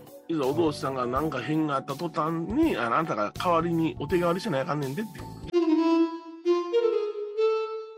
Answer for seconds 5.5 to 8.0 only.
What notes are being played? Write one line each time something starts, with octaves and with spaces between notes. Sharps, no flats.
F4
E4
D#4
E4
F4
A#4
A4
G#4
A4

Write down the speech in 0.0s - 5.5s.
うん、いざお道士さんが何か変があった途端にああなたが代わりにお手代わりしないあかんねんでっていう。